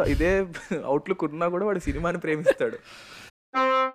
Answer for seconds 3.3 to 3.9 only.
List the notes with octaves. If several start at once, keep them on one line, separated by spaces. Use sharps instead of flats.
C4